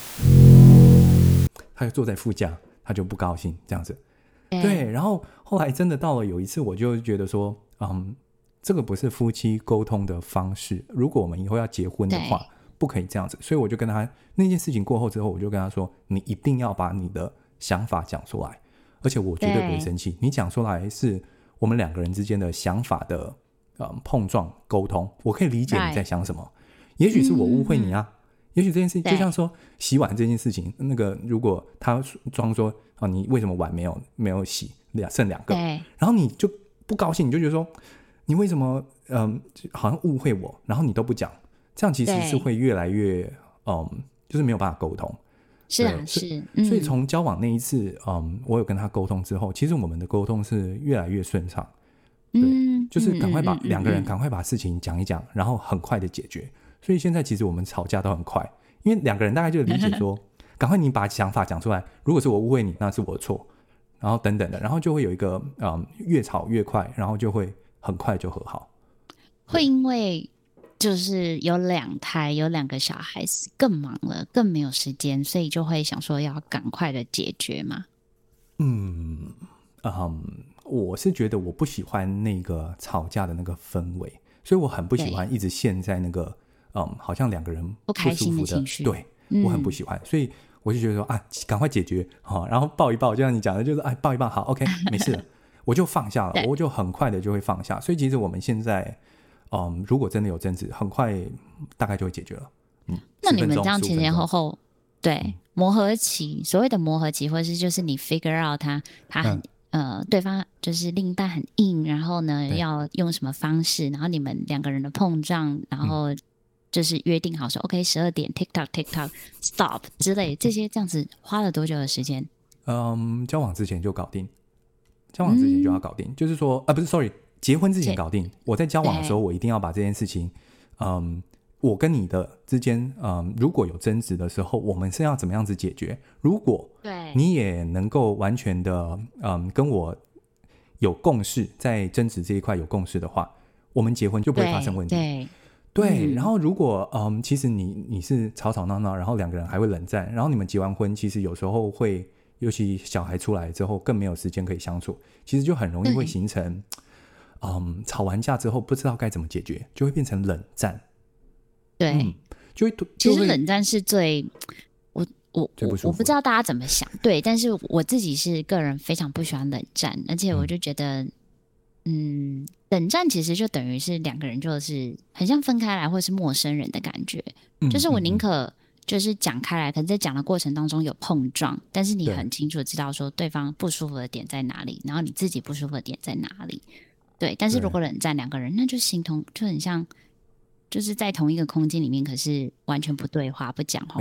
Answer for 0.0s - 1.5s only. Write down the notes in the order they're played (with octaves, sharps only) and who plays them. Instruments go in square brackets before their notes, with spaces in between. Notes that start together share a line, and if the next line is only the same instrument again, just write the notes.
[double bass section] F1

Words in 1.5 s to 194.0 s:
他就坐在副驾，他就不高兴这样子。对对，然后后来真的到了有一次，我就觉得说，嗯，这个不是夫妻沟通的方式。如果我们以后要结婚的话，不可以这样子。所以我就跟他那件事情过后之后，我就跟他说，你一定要把你的想法讲出来，而且我绝对不会生气。你讲出来是我们两个人之间的想法的嗯碰撞沟通，我可以理解你在想什么。也许是我误会你啊。也许这件事情就像说洗碗这件事情，那个如果他装说啊，你为什么碗没有没有洗两剩两个，然后你就不高兴，你就觉得说你为什么嗯好像误会我，然后你都不讲，这样其实是会越来越嗯就是没有办法沟通。是啊是，嗯所以从交往那一次嗯我有跟他沟通之后，其实我们的沟通是越来越顺畅，嗯就是赶快把两个人嗯赶快把事情讲一讲，然后很快的解决。所以现在其实我们吵架都很快，因为两个人大概就理解说，赶快你把想法讲出来。如果是我误会你，那是我的错，然后等等的，然后就会有一个嗯，越吵越快，然后就会很快就和好。会因为就是有两胎，有两个小孩子，更忙了，更没有时间，所以就会想说要赶快的解决嘛。嗯嗯，我是觉得我不喜欢那个吵架的那个氛围，所以我很不喜欢一直陷在那个嗯，好像两个人不开心的情绪对、嗯我很不喜欢，所以 我就觉得说啊，赶快解决好，然后抱一抱，就像你讲的，就是哎，抱一抱，好，OK， 没事了，我就放下了，我就很快的就会放下。所以其实我们现在嗯，如果真的有争执，很快大概就会解决了。嗯，那你们10分钟这样前前后15分钟后，对磨合期，所谓的磨合期，或是就是你 figure out 他他很、呃，对方就是另一半很硬，然后呢要用什么方式，然后你们两个人的碰撞，然后 就是约定好说、OK 十二点 TikTok TikTok stop 之类。这些，这样子花了多久的时间？嗯，交往之前就搞定，交往之前就要搞定，就是说啊，不是，sorry，结婚之前搞定。我在交往的时候，我一定要把这件事情，嗯，我跟你的之间，嗯，如果有争执的时候，我们是要怎么样子解决？如果对。你也能够完全的，嗯，跟我有共识，在争执这一块有共识的话，我们结婚就不会发生问题。对对，嗯。然后如果嗯，其实你你是吵吵闹闹，然后两个人还会冷战，然后你们结完婚，其实有时候会，尤其小孩出来之后，更没有时间可以相处，其实就很容易会形成，嗯，吵完架之后不知道该怎么解决，就会变成冷战，对。嗯，就会其实就冷战是最，我我我最不我不知道大家怎么想，对，但是我自己是个人非常不喜欢冷战，而且我就觉得，嗯，冷战其实就等于是两个人就是很像分开来或是陌生人的感觉，嗯就是我宁嗯。可就是讲开来，可能在讲的过程当中有碰撞，但是你很清楚知道说对方不舒服的点在哪里，然后你自己不舒服的点在哪里。对，但是如果冷战两个人，那就形同就很像，就是在同一个空间里面，可是完全不对话、不讲话。